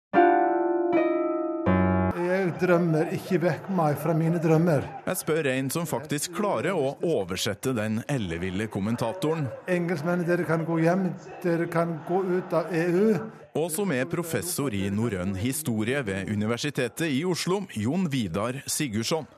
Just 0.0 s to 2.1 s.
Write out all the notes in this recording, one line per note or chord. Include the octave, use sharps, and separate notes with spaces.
D4 E4 F4 G4 F5 F#5
E4 D#5
F#2